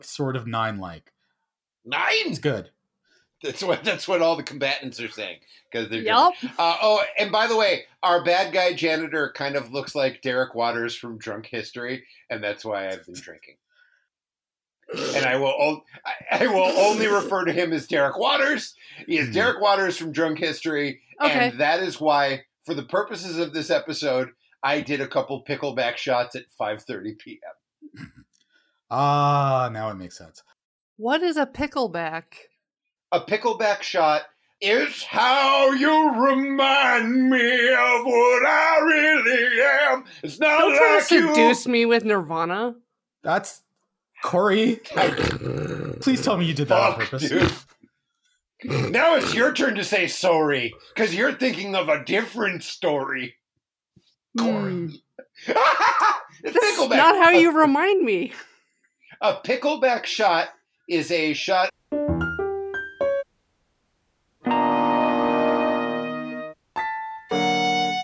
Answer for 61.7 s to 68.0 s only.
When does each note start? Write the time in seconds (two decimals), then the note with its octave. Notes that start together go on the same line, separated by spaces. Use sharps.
61.92 D4
62.08 E2
62.21 F6
62.39 G4
62.74 G6
63.01 C#5
64.46 A#2 D#3 B3 D4 D#5 A#5
66.76 A5 A6 B6
67.31 D3 F#3 A#3 F#5